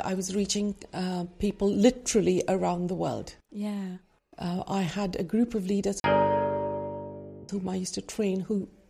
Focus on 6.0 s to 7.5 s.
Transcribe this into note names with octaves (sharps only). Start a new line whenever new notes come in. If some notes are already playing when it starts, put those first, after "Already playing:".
G1 G#4 A#4 D5 A#5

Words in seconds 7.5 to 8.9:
whom I used to train who